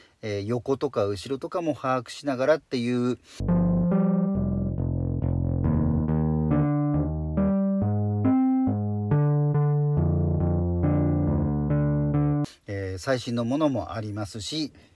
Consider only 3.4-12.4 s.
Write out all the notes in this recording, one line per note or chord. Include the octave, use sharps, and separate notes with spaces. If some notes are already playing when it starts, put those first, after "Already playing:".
Already playing: G1
F3
G3
F1
F1
F1
D#2
D#2
D3
D#2
G3
G#2
C4
G#2
D3
D3
F2
F2
D3
D2
D3
D3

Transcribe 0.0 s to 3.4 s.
えー、横とか後ろとかも把握しながらっていう、